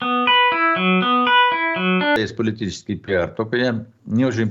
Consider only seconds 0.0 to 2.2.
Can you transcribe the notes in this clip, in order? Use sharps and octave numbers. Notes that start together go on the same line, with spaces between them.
B3
B4
E4
F#3
B3
B4
E4
F#3
D4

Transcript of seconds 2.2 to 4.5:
есть политический пиар. Только я не очень